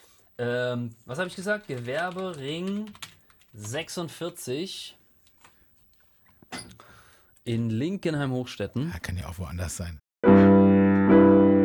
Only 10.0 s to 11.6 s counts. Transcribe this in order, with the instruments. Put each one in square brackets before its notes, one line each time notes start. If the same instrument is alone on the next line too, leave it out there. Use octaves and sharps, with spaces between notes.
[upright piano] G2 G3 E4 B4
G2 G3 E4 B4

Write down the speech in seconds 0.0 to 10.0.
Ähm, was habe ich gesagt? Gewerbering 46 in Linkenheim-Hochstetten. Ja, kann ja auch woanders sein.